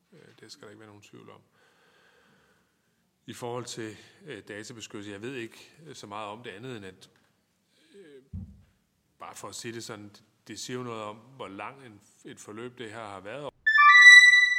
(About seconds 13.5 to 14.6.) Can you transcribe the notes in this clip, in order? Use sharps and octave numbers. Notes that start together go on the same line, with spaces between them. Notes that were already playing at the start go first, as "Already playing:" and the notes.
A6
D6
B6